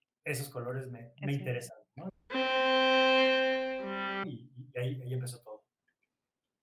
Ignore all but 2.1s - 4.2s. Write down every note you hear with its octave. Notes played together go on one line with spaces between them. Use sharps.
C4
G3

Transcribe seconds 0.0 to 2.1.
esos colores me, me interesan, ¿no?